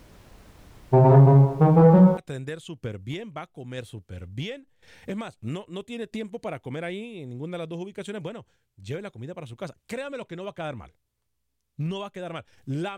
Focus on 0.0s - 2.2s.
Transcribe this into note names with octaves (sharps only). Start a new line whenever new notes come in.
C3
C3
C#3
C#3
D#3
E3
F#3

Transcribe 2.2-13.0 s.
atender súper bien, va a comer súper bien. Es más, no, no tiene tiempo para comer ahí en ninguna de las dos ubicaciones. Bueno, lleve la comida para su casa. Créame lo que no va a quedar mal. No va a quedar mal. La